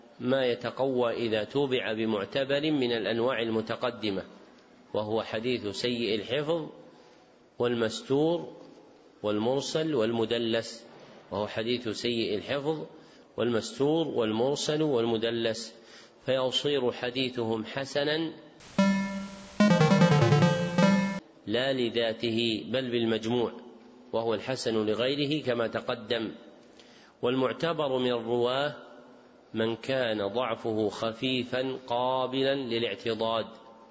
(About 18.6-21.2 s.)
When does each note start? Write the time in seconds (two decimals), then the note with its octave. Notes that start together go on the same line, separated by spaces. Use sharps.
18.79 G3
19.60 G#3
19.70 F3
19.80 D#3
19.91 G3
20.01 F3
20.11 D3
20.21 A#2
20.32 D3
20.42 F3
20.79 F3
20.83 G3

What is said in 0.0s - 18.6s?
ما يتقوى إذا توبع بمعتبر من الأنواع المتقدمة وهو حديث سيء الحفظ والمستور والمرسل والمدلس وهو حديث سيء الحفظ والمستور والمرسل والمدلس فيصير حديثهم حسنا